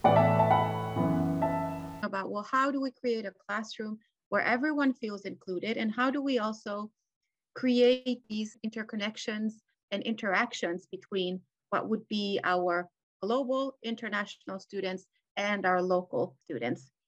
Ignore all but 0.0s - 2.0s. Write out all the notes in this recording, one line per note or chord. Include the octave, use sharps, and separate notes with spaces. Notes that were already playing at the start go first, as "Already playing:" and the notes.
A2 E3 B3 D5 F#5
E5 A5
E5 A5
F#5 B5
F#2 E3 B3
E5 A5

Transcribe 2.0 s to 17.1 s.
about, well, how do we create a classroom where everyone feels included? And how do we also create these interconnections and interactions between what would be our global international students and our local students.